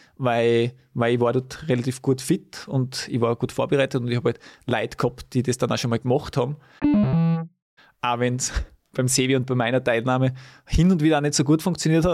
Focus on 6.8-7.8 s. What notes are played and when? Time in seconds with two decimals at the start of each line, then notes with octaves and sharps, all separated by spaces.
6.84 D4
6.94 G#3
7.03 C3
7.13 E3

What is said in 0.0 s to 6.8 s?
weil, weil ich war dort relativ gut fit und ich war gut vorbereitet und ich habe halt Leute gehabt, die das dann auch schon mal gemacht haben,